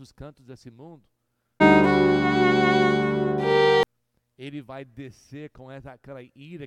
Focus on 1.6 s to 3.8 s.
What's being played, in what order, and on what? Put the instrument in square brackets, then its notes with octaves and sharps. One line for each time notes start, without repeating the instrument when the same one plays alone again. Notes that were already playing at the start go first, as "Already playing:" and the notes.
Already playing: [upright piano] D2 D3 G3 [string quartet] D#4
[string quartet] F#4
G4 A#4